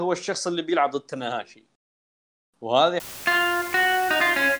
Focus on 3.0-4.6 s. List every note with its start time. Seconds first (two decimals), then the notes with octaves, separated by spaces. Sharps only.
3.27 F4
3.74 F#4
4.11 D#4
4.21 F4
4.36 C#4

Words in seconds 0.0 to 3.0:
هو الشخص اللي بيلعب ضد تناهاشي وهذه